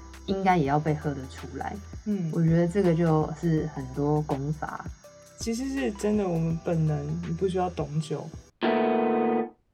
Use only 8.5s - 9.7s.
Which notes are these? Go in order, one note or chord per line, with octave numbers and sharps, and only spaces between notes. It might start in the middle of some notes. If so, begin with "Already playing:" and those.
A#2 D#3 A3 B3